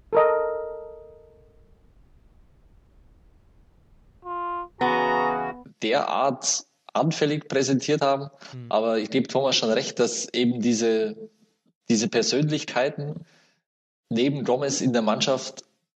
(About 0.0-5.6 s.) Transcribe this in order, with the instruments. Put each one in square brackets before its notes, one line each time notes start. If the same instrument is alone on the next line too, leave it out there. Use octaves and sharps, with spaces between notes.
[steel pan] A4 A#4 D#5
[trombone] F4
[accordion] C#3 E3 F#4 [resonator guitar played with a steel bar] B3 [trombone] G#4 [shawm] A#5